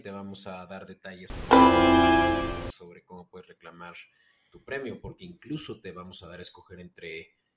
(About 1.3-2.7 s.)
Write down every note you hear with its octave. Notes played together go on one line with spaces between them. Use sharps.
F2 C4 E4 B4 C5 D5 G#5